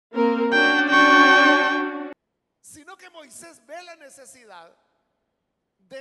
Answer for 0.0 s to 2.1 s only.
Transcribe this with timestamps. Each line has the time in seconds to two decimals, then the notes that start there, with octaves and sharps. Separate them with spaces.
0.14 A#3 C4 A#4
0.52 C#4 D4 F#4 G5
0.90 G5 C#6